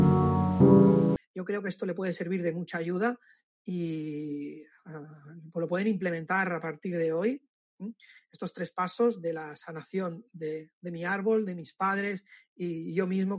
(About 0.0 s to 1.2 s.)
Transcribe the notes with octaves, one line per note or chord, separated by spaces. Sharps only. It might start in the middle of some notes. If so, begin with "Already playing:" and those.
Already playing: F#2 D3 F#3 A#3
C#3 E3 G3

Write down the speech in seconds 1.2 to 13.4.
yo creo que esto le puede servir de mucha ayuda y uh, lo pueden implementar a partir de hoy Estos tres pasos de la sanación de, mi árbol, de mis padres y yo mismo